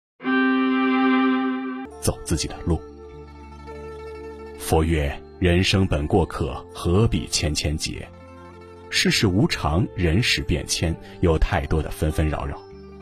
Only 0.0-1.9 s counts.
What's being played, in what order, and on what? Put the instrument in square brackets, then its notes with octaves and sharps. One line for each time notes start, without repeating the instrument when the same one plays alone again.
[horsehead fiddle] C4 G4